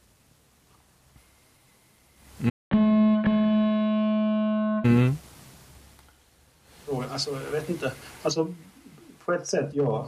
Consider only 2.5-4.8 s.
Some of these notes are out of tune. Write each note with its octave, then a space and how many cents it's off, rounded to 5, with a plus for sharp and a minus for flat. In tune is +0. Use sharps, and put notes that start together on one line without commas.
A3 -40
A3 -45